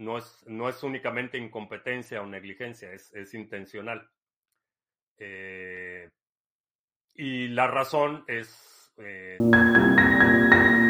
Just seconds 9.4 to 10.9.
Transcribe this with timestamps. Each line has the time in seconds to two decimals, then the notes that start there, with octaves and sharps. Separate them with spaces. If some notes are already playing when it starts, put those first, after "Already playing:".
Already playing: A#2
9.53 G#6
9.75 C2 G#6
9.98 A#6
10.20 A#2 G#6
10.52 A#6
10.67 A#2